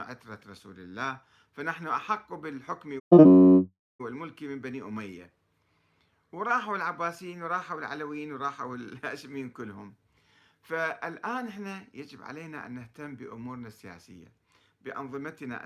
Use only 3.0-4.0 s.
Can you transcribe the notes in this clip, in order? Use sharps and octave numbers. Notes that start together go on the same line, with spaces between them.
F3
D#3
F#2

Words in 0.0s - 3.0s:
عترة رسول الله فنحن أحق بالحكم